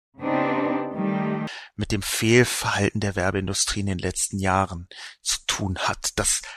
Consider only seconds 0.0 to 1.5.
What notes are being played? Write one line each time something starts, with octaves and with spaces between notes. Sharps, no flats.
C#3 B3 C4 D4 D#4 G4
D#3 G3 A3 G4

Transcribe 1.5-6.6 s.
mit dem Fehlverhalten der Werbeindustrie in den letzten Jahren zu tun hat, dass